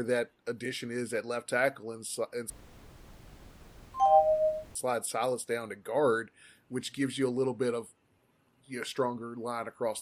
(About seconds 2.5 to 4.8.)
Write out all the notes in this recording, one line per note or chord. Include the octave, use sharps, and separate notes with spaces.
C6
G5
D#5